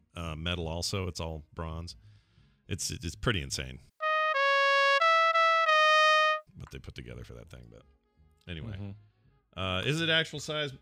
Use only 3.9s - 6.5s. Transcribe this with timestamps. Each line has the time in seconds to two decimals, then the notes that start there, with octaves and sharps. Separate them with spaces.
4.02 D#5
4.34 C#5
5.00 E5
5.34 E5
5.67 D#5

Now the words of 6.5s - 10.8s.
what they put together for that thing. But anyway, Mhm. uh, is it actual size?